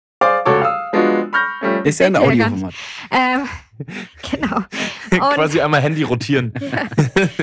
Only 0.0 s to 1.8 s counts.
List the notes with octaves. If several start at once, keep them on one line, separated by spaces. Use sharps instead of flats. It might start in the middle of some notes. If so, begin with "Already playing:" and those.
G#4 C5 D5 F5 D6
F1 C#2 F#4 A4 C#5 D6
F5 D#6 E6
F3 G#3 B3 D4 F4 F#4
B5 C#6 F6 G6 A#6
F3 G3 A3 C#4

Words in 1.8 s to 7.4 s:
Ist ja ein. Audioformat. Ähm, genau. Und- Quasi einmal Handy rotieren.